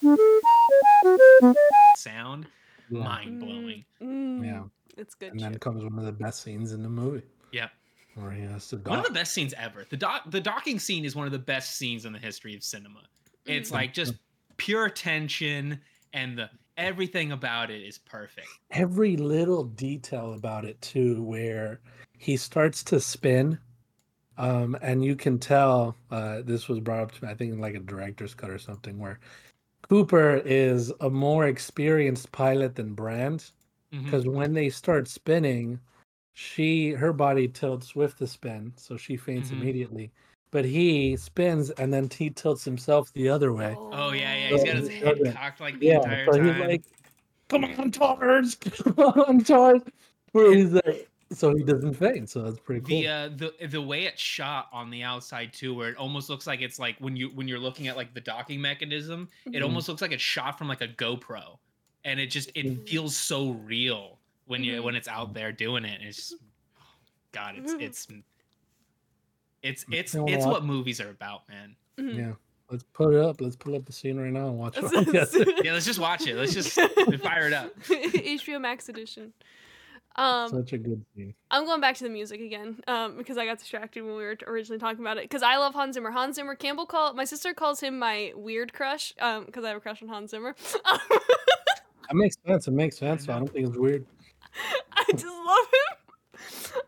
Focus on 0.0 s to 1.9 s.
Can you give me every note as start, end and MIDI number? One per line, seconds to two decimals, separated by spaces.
0.03 0.17 62
0.17 0.38 69
0.44 0.69 82
0.70 0.83 73
0.83 1.01 80
1.04 1.16 66
1.18 1.38 72
1.41 1.52 59
1.55 1.69 74
1.72 1.91 80